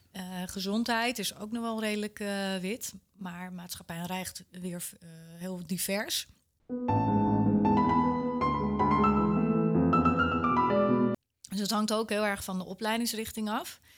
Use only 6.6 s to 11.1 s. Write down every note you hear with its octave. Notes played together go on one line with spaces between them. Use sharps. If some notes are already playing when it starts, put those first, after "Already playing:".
B3
A1 A5
G#2
A1
G#2
E2 A5
B5
E2
B5
B3
B3
D2 C6
B5
G#3
D2 B5
C6
G#3
E6
E3
A3
E3
F2
E2 E6
E6
B3
F6
E2 E6
D6
B2
B5
G#3 D5
B2